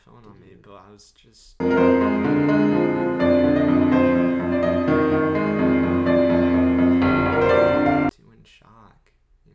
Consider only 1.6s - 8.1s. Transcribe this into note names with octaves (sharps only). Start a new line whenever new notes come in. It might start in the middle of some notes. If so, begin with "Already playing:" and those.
Already playing: F2 G#3 A#4
A#4
F2 C5
G#3
D3
G#3
F3
F3
F2 D5
D3
D#5
F2
F2 C5
F2
F2
D5
F2 D#5
D#3
D#3
G#3
F2
F2
F2 D5
F2
F2
F2
G1
G1
A#4
C5
G1 D5
D3
F5